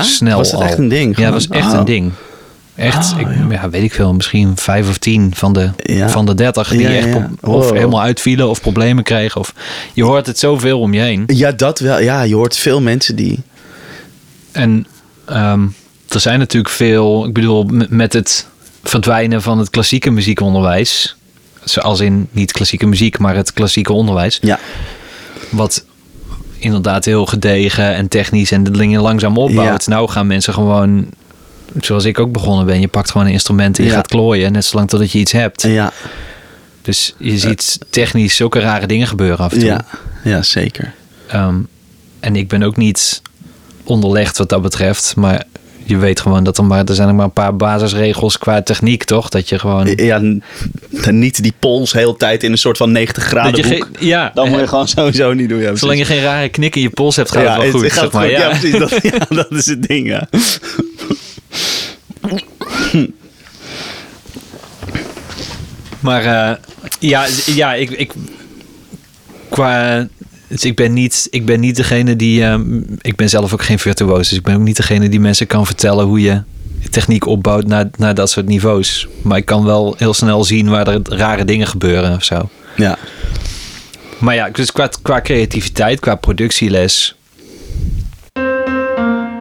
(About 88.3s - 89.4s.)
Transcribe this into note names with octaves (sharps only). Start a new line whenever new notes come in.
C4
C4
A#3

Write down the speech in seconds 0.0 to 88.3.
snel Was dat al. echt een ding? Ja, dat was echt Oh. een ding. Echt, Oh, ik, ja. ja. weet ik veel, misschien vijf of tien van de, Ja. van de dertig die Ja, echt of helemaal uitvielen of problemen kregen. Of, je hoort het zoveel om je heen. Ja, dat wel. Ja, je hoort veel mensen die... En ehm, er zijn natuurlijk veel, ik bedoel, met, met het verdwijnen van het klassieke muziekonderwijs. Zoals in niet klassieke muziek, maar het klassieke onderwijs. Ja. Wat inderdaad heel gedegen en technisch en de dingen langzaam opbouwt. Nou gaan mensen gewoon, zoals ik ook begonnen ben, je pakt gewoon een instrument en je Ja. gaat klooien. Net zolang totdat je iets hebt. Ja. Dus je ziet technisch zulke rare dingen gebeuren af en toe. Ja. Ja, zeker. Ehm, en ik ben ook niet onderlegd wat dat betreft. Maar je weet gewoon dat er maar, er zijn er maar een paar basisregels qua techniek, toch? Dat je gewoon... Ja, niet die pols heel tijd in een soort van 90 graden hoek. ja, Dan moet je gewoon sowieso niet doen. Ja, Zolang je geen rare knik in je pols hebt, gaat ja, het wel goed. zeg maar. goed. Ja. Ja, precies. Dat, ja, dat is het ding, ja. Maar eh, ja, ja ik, ik, qua, dus ik, ben niet, ik ben niet degene die... ehm, ik ben zelf ook geen virtuoos. Dus ik ben ook niet degene die mensen kan vertellen hoe je techniek opbouwt naar, naar dat soort niveaus. Maar ik kan wel heel snel zien waar er rare dingen gebeuren of zo. Ja, Maar ja, dus qua, qua creativiteit, qua productieles.